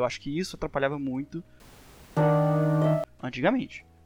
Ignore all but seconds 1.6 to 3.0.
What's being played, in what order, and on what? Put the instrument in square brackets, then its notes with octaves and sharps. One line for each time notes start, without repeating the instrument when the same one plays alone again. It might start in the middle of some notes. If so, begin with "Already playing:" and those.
[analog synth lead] D#3 [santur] D4 D5 F#5
[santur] D#5 E5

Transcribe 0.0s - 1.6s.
Eu acho que isso atrapalhava muito